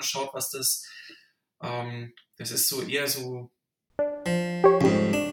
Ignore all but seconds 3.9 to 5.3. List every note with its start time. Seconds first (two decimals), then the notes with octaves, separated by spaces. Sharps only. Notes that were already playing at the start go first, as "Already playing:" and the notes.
3.99 D4
4.26 F3
4.64 G4 C#5
4.81 F2 G#2 C#3 G3
5.13 D4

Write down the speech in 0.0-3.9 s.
schaut, was das, ähm, das ist so eher so,